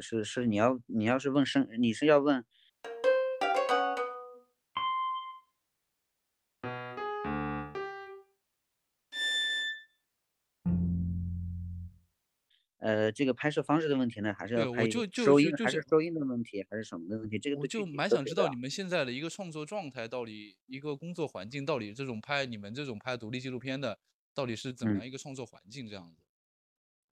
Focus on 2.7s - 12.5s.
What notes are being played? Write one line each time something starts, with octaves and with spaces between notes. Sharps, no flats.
A#3
C5
G4 F5
C5 C#5
B3 C#4 F#5
B3
C6
B2
G#4
D2
G4
A6
F1 B1 F3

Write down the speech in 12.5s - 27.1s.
呃，这个拍摄方式的问题呢，还是要拍收音还是收音的问题，还是什么的问题？这个我就蛮想知道你们现在的一个创作状态到底，一个工作环境到底，这种拍你们这种拍独立纪录片的到底是怎么样一个创作环境这样子？